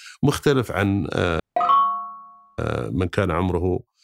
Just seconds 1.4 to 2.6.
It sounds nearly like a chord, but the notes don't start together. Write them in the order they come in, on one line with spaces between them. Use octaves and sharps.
F5 D#6 E6 C#6